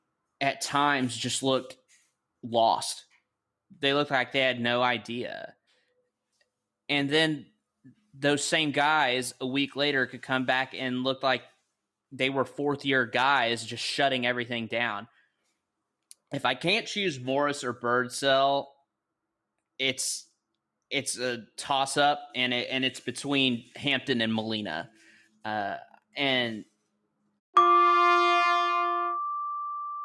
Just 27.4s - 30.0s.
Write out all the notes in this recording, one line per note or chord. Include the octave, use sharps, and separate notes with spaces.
F4 D6